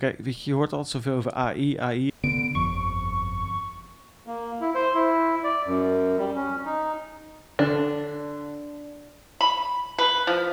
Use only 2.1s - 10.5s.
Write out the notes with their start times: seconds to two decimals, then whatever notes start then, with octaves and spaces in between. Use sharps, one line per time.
2.24 D3 B3 D7
2.55 G1 F2 C#6
4.27 A#3
4.61 E4
4.75 C5
4.94 E4
5.44 D5
5.66 F#2
6.18 G3
6.35 C#4
6.65 D#4
7.59 D3 D4
9.41 B5
9.98 B4
10.27 F3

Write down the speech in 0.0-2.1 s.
Kijk, weet je, je hoort altijd zoveel over AI, AI.